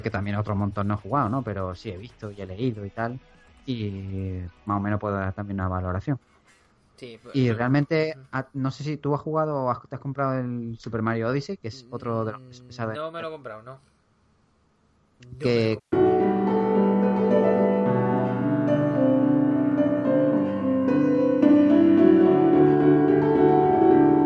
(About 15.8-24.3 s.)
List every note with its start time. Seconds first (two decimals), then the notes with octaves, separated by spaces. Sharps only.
15.92 B1 F#4
16.20 G3 G4
16.47 B3 A4
16.75 G3
17.02 B3 B4
17.16 A4
17.31 B3 D5
17.44 E5
17.58 G3
17.86 B2
18.13 F#2
18.41 D3
18.67 D3 D5
18.95 C4
19.23 D3
19.51 F#2
19.78 F#2 D5
20.05 D3 C5
20.33 G2
20.60 C4
20.87 D3 B4
21.15 C4
21.42 G2 D4
21.70 G2 E4
21.97 F#3 E4
22.21 F#4
22.25 D3 E4
22.53 D2 F#4
22.80 D2 F#4
22.96 F#4
23.08 D2 G4
23.22 A4
23.35 D2 F#4
23.49 F#4
23.63 E1 G4
23.73 E4
23.82 F#4
23.90 D3 G4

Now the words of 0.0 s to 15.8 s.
que también otro montón no he jugado, ¿no? Pero sí he visto y he leído y tal, y más o menos puedo dar también una valoración. Pues, y realmente, ah, no sé si tú has jugado o te has comprado el Super Mario Odyssey, que es otro de los mm, No me lo he comprado, no. que